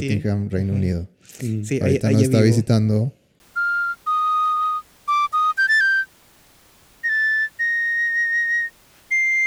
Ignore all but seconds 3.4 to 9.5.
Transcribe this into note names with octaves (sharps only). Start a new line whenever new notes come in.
F6
D#6
D6
D#6
G6
A6
G6
A#6
A6
A#6
C7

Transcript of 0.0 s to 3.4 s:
Nottingham, Reino Unido. Sí, ahí, Ahorita ahí nos está vivo. visitando.